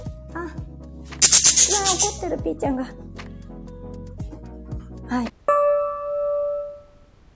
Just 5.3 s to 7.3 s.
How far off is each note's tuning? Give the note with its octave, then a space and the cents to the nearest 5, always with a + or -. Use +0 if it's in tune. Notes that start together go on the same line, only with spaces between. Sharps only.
D5 -20 E6 +0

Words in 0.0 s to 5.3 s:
あ、うわ、怒ってる、ピーちゃんが。はい。